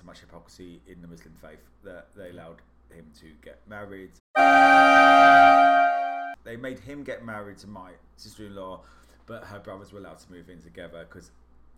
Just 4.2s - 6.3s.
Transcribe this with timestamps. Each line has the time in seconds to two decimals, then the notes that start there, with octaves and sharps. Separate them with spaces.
4.36 C#4 D#5 F5 G5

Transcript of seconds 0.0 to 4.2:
much hypocrisy in the Muslim faith that they allowed him to get married.